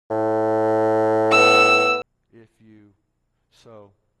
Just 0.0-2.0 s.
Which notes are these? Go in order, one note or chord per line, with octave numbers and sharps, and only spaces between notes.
A2
B3 E6